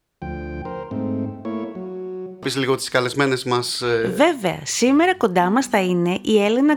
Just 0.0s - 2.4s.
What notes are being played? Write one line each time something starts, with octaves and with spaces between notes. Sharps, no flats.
D2 F3 G5
A#4 C5
G#2 A3 C4
A3 A#3 E4 C#5
F#3